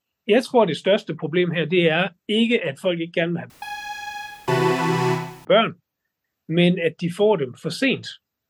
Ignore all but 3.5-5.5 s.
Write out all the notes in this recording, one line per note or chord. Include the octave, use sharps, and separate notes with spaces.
G#5
C3 E3 F#4 A5 B5 D#7